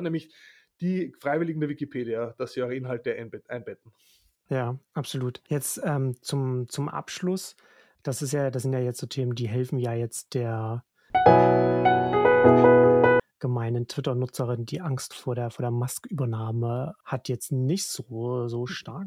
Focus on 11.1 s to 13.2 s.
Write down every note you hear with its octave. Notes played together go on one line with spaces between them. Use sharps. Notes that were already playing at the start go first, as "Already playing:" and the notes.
F#5
B2 F#3 B3 E4 G#5
F#5
G#4
B4
B2 B3 E4 G#4
B4
G#4
B4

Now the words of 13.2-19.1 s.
gemeinen Twitter-Nutzerin die Angst vor der, vor der Musk-Übernahme hat jetzt nicht so, so stark,